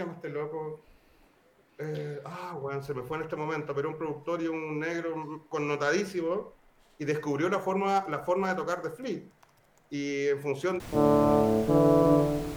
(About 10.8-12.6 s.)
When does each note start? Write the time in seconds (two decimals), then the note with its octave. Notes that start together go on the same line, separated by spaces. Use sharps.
10.94 A2 D3
11.68 D3 E3
12.05 D3